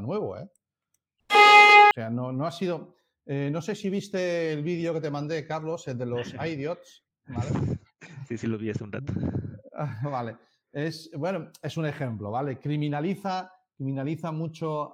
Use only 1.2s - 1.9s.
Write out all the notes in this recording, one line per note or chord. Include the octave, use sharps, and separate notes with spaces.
G#4